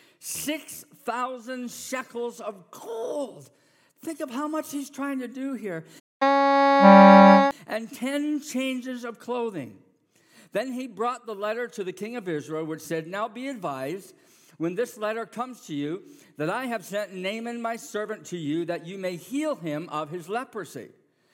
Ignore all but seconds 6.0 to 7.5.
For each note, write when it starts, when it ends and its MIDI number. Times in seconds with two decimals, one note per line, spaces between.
6.22 7.49 61
6.82 7.37 55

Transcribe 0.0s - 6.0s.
6,000 shekels of gold. Think of how much he's trying to do here,